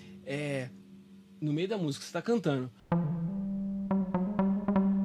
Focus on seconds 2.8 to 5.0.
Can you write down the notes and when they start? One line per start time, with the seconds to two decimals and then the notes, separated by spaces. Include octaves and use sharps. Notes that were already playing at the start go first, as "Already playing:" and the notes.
2.92 F3
3.04 D3
3.11 F3
3.16 E3
3.28 G3
3.91 G3
4.01 F#3
4.14 F#3
4.27 G#3
4.39 G3
4.56 G#3
4.68 G#3
4.76 G3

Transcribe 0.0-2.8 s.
É. No meio da música, você tá cantando.